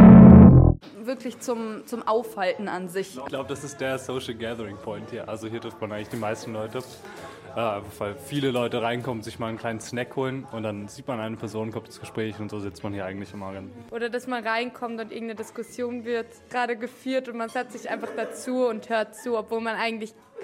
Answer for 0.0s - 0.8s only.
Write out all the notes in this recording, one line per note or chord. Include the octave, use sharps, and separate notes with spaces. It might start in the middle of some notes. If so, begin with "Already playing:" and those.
Already playing: E1 F#3 A3
C3
E2
E1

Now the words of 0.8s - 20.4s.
wirklich zum, zum Aufhalten an sich. Ich glaube, das ist der Social Gathering Point hier. Also hier trifft man eigentlich die meisten Leute. Ja, weil viele Leute reinkommen, sich mal einen kleinen Snack holen und dann sieht man eine Person, kommt ins Gespräch und so sitzt man hier eigentlich immer. Oder dass man reinkommt und irgendeine Diskussion wird gerade geführt und man setzt sich einfach dazu und hört zu, obwohl man eigentlich